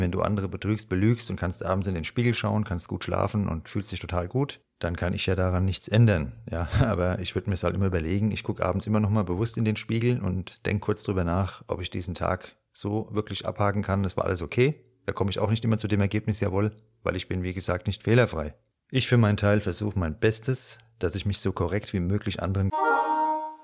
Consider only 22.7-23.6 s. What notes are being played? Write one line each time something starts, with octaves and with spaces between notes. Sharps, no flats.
D#4
G4
A#4
C#4
D#4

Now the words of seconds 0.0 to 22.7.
Wenn du andere betrügst, belügst und kannst abends in den Spiegel schauen, kannst gut schlafen und fühlst dich total gut, dann kann ich ja daran nichts ändern. Ja, aber ich würde mir es halt immer überlegen. Ich gucke abends immer noch mal bewusst in den Spiegel und denke kurz drüber nach, ob ich diesen Tag so wirklich abhaken kann. Das war alles okay. Da komme ich auch nicht immer zu dem Ergebnis, jawohl, weil ich bin, wie gesagt, nicht fehlerfrei. Ich für meinen Teil versuche mein Bestes, dass ich mich so korrekt wie möglich anderen